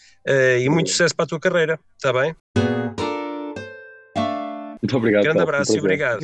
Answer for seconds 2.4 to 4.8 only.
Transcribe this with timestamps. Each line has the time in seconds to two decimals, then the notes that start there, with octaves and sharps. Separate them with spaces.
2.56 A#2 B3 F#4 G#4
2.98 D4 F4 A4 A#4
3.56 C5
4.16 A3 D4 E5 F5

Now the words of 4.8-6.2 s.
Muito obrigado. Grande abraço e obrigado.